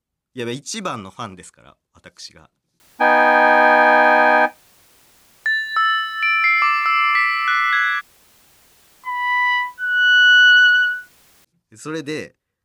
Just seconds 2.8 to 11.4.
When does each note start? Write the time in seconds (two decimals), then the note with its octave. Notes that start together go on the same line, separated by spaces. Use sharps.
3.00 B3 D#4 G5 G#5
5.46 A6
5.76 E6
6.23 D7
6.44 C7
6.62 D6
6.86 E6
7.15 B6
7.48 F#6
7.73 G#6
9.06 B5
9.80 F#6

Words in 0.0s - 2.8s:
いや、一番のファンですから、私が。